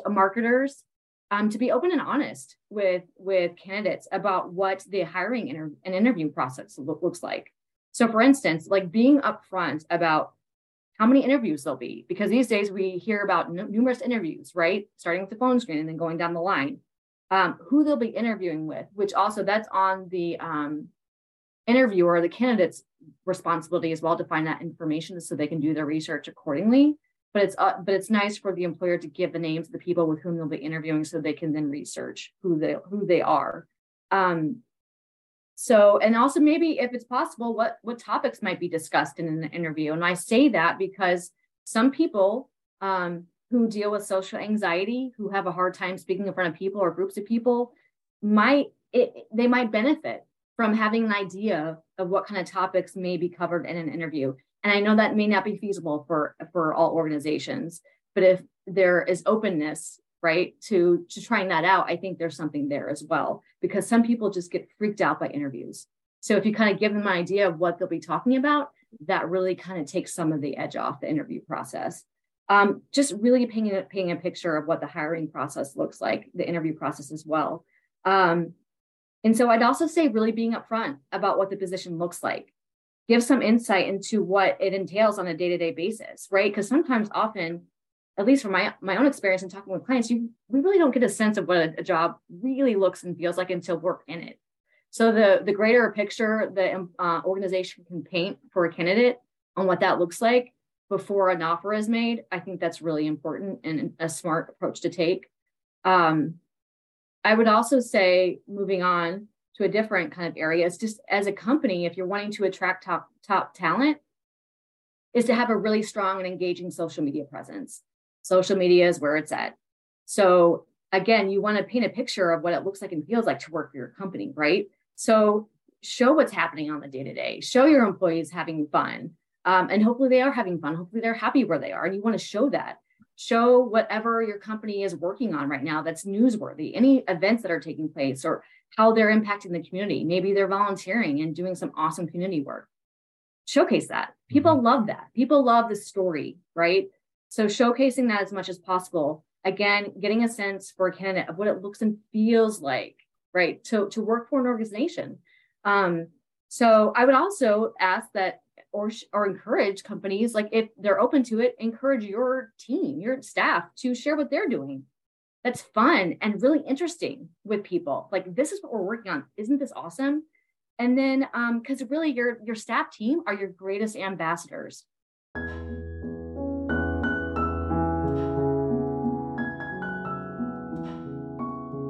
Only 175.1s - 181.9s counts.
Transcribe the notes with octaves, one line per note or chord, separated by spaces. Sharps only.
E2 G#6
E2
E2
C#4
E2 F#6
E2 F#6
E2 E6
E3
C#3
C#3
B3
B3
B3 G#6
G#6
F#3
F#6
C#3 E6
B3
E3
C#3
B3 C#6
C#3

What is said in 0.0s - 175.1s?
marketers um, to be open and honest with with candidates about what the hiring inter- and interview process look, looks like. So, for instance, like being upfront about how many interviews there'll be, because these days we hear about n- numerous interviews, right? Starting with the phone screen and then going down the line um, who they'll be interviewing with, which also that's on the um, interviewer, the candidate's responsibility as well to find that information so they can do their research accordingly. But it's uh, but it's nice for the employer to give the names of the people with whom they'll be interviewing so they can then research who they who they are. Um, so and also maybe if it's possible, what what topics might be discussed in an interview. And I say that because some people um, who deal with social anxiety, who have a hard time speaking in front of people or groups of people, might it, they might benefit from having an idea of what kind of topics may be covered in an interview. And I know that may not be feasible for for all organizations, but if there is openness, right, to to trying that out, I think there's something there as well because some people just get freaked out by interviews. So if you kind of give them an idea of what they'll be talking about, that really kind of takes some of the edge off the interview process. Um, just really painting a, painting a picture of what the hiring process looks like, the interview process as well. Um, and so I'd also say really being upfront about what the position looks like. Give some insight into what it entails on a day-to-day basis, right? Because sometimes often, at least from my, my own experience in talking with clients, you we really don't get a sense of what a, a job really looks and feels like until we're in it. So the the greater picture the uh, organization can paint for a candidate on what that looks like before an offer is made, I think that's really important and a smart approach to take. Um, I would also say, moving on to a different kind of area, is just as a company, if you're wanting to attract top top talent, is to have a really strong and engaging social media presence. Social media is where it's at. So again, you want to paint a picture of what it looks like and feels like to work for your company, right? So show what's happening on the day to day. Show your employees having fun, um, and hopefully they are having fun. Hopefully they're happy where they are, and you want to show that. Show whatever your company is working on right now that's newsworthy. Any events that are taking place, or how they're impacting the community. Maybe they're volunteering and doing some awesome community work. Showcase that. People mm-hmm. love that. People love the story, right? So showcasing that as much as possible. Again, getting a sense for a candidate of what it looks and feels like right to, to work for an organization um, so i would also ask that or or encourage companies like if they're open to it encourage your team your staff to share what they're doing. That's fun and really interesting with people. Like this is what we're working on. Isn't this awesome? And then um because really your your staff team are your greatest ambassadors